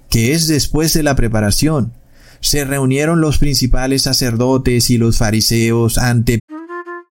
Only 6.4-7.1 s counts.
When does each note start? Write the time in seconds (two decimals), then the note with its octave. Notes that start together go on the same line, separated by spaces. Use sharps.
6.49 D#4
6.58 E4
6.68 F4
6.85 F4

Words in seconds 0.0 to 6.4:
que es después de la preparación, se reunieron los principales sacerdotes y los fariseos ante